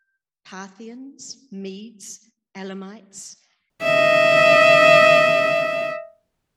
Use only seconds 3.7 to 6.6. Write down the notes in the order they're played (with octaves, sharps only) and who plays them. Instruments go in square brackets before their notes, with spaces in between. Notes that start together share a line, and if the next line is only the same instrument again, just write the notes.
[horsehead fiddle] D#5 E5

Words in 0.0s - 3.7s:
Parthians, Medes, Elamites,